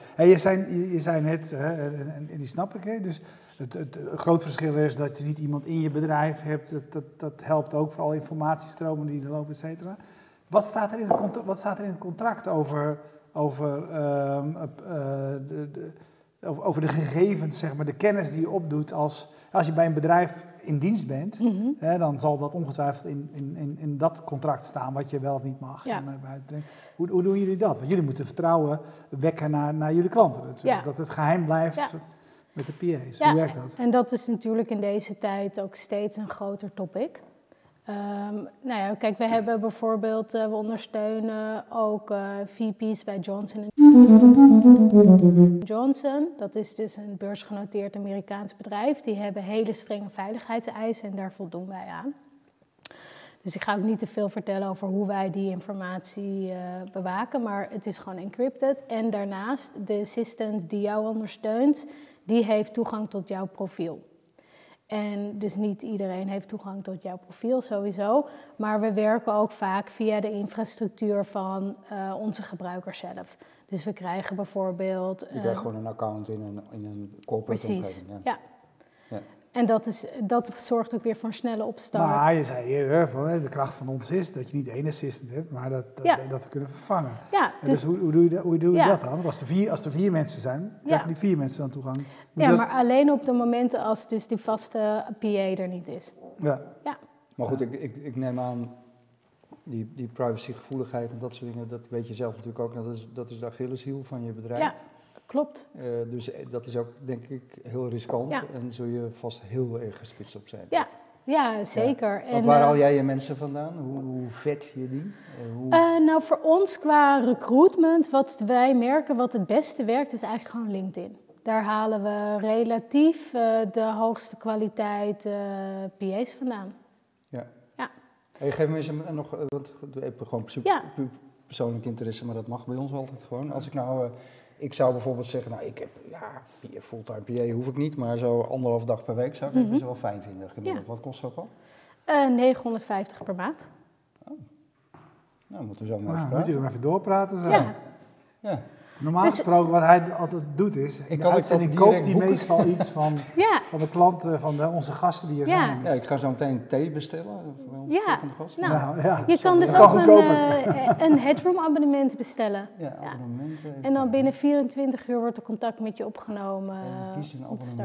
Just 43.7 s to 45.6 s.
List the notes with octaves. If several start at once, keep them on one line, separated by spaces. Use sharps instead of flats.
D4
B3
A3
B3
C#4
A3
B3
A3
G#3
F#3
F3
F3